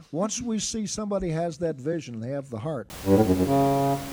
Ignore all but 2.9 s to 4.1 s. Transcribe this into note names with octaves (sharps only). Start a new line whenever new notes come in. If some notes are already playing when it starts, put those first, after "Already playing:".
G2
A2
F#2
F#2
C#3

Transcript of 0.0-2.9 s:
once we see somebody has that vision, they have the heart.